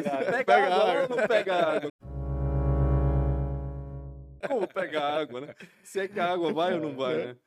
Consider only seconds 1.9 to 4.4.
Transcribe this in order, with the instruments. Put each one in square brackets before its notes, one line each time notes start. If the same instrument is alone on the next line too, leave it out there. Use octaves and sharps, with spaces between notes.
[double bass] C2 C#3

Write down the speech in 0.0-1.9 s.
pega, pega água, água. ou não pega água?